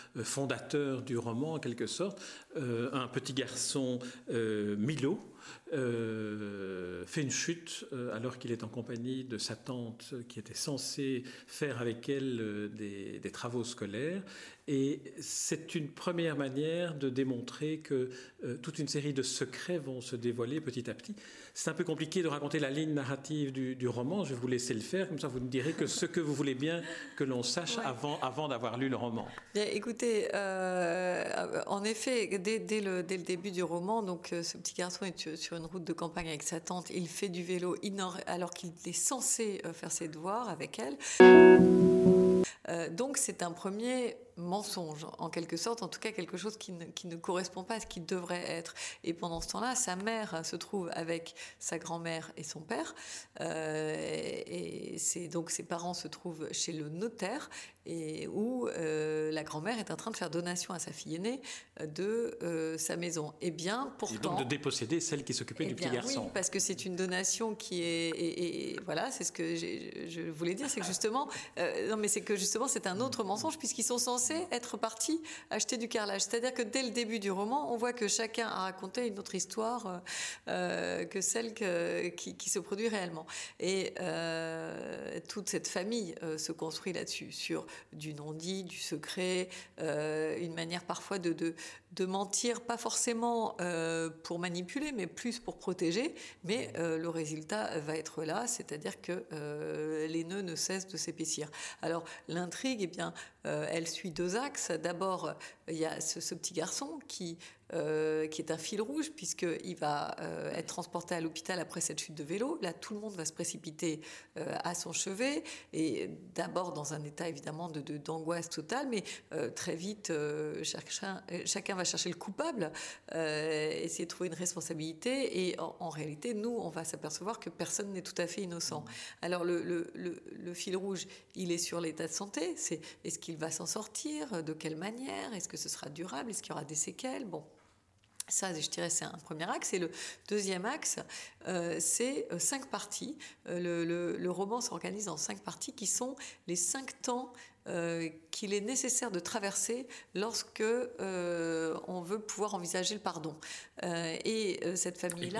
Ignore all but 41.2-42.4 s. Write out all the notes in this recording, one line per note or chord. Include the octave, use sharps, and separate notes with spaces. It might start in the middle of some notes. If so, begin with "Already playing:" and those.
Already playing: F#3 B3
E4
F#3
F#3
F#3